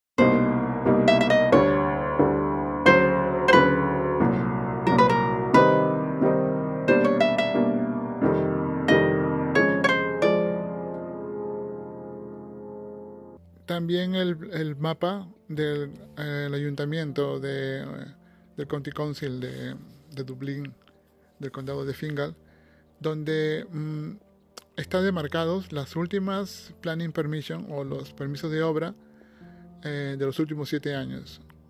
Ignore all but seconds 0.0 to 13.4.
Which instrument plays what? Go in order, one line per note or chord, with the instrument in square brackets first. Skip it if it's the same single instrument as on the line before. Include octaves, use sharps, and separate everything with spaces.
[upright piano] C2 B2 G3 A#3 D#4 [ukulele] C5
[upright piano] C2 B2 G3 A#3 D#4
[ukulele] E5
E5
D#5
[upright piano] D2 D3 G3 [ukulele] C#5
[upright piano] D2 D3 G3
[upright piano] D2 C#3 F#3 [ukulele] C5
[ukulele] C5
[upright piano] D2 C#3 F#3 [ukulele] B4
[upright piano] C2 A#2 F#3
[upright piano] C2 A#2 F#3 [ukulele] A#4
[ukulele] B4
A#4
[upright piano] C3 D#3 G3 C4 D#4 [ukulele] B4
[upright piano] C3 D#3 G3 C4 D#4
[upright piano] B2 G3 A#3 D4 [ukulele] C5
[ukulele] C#5
E5
E5
[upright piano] B2 G3 A#3 D4
F2 C3 D#3 G3
[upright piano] F2 C3 D#3 G3 [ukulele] D#5
[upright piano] C#3 F3 G#3 [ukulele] C#5
[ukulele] C#5
C5
[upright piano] F3 G#3 [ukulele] D5